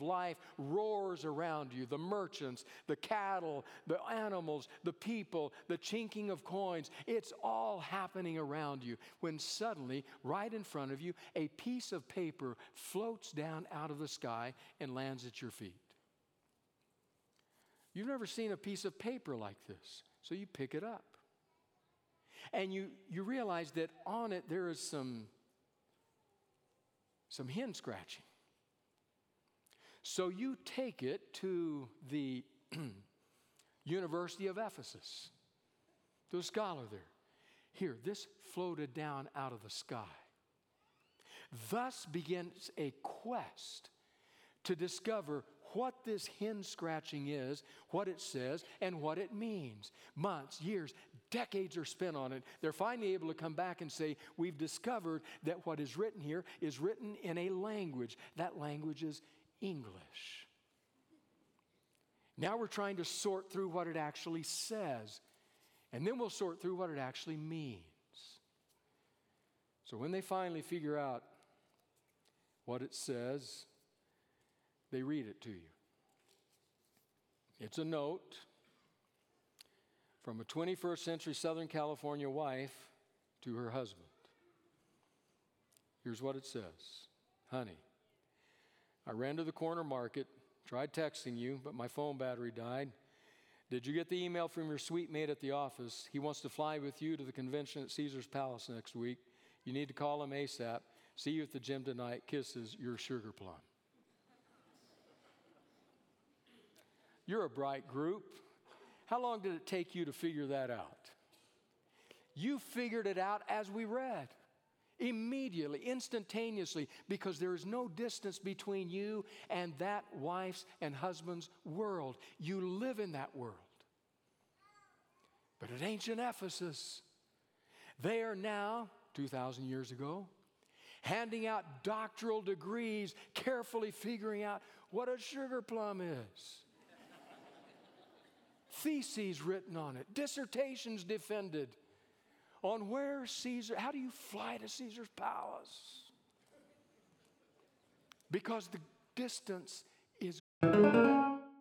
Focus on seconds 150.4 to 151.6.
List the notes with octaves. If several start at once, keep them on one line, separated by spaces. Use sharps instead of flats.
E3
G#3
D4
A#3
C#4